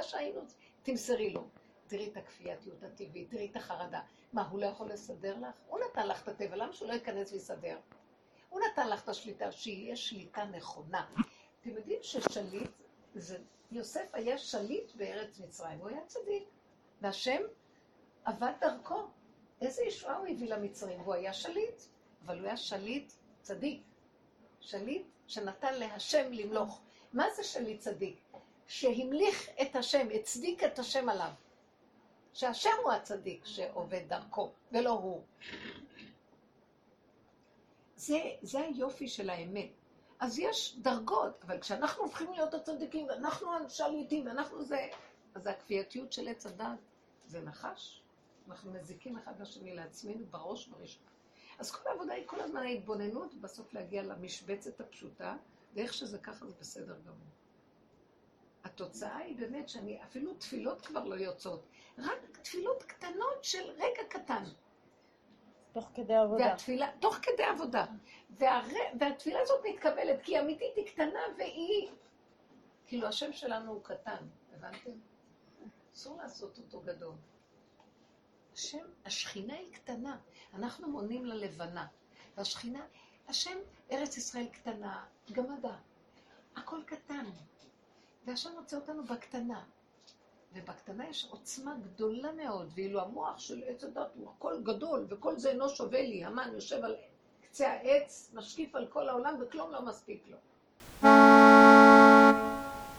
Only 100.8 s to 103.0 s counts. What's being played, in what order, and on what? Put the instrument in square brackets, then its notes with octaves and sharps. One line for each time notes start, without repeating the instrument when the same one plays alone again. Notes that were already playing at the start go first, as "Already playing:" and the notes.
[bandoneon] A3 C#4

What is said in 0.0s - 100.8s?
שהיינו, תמסרי לו. תראי את הכפייתיות הטבעית, תראי את החרדה. מה, הוא לא יכול לסדר לך? הוא נתן לך את הטבע, למה שהוא לא ייכנס ויסדר? הוא נתן לך את השליטה, שיהיה שליטה נכונה. אתם יודעים ששליט, זה, יוסף היה שליט בארץ מצרים, הוא היה צדיק. והשם עבד דרכו. איזה ישועה הוא הביא למצרים? הוא היה שליט, אבל הוא היה שליט צדיק. שליט שנתן להשם למלוך. מה זה שליט צדיק? שהמליך את השם, הצדיק את השם עליו. שהשם הוא הצדיק שעובד דרכו, ולא הוא. זה, זה היופי של האמת. אז יש דרגות, אבל כשאנחנו הופכים להיות הצדיקים, ואנחנו השליטים, ואנחנו זה, אז הכפייתיות של עץ הדת זה נחש. אנחנו מזיקים אחד לשני לעצמנו בראש ובראשונה. אז כל העבודה היא כל הזמן ההתבוננות, ובסוף להגיע למשבצת הפשוטה, ואיך שזה ככה זה בסדר גמור. התוצאה היא באמת שאני, אפילו תפילות כבר לא יוצאות, רק תפילות קטנות של רגע קטן. תוך כדי עבודה. והתפילה, תוך כדי עבודה. והר... והתפילה הזאת מתקבלת, כי אמיתית היא קטנה והיא... כאילו השם שלנו הוא קטן, הבנתם? אסור לעשות אותו גדול. השם, השכינה היא קטנה. אנחנו מונים ללבנה. והשכינה, השם, ארץ ישראל קטנה, גמדה. הכל קטן. והשם רוצה אותנו בקטנה. ובקטנה יש עוצמה גדולה מאוד, ואילו המוח של עץ הדת הוא הכל גדול, וכל זה אינו שווה לי. המן יושב על קצה העץ, משקיף על כל העולם, וכלום לא מספיק לו.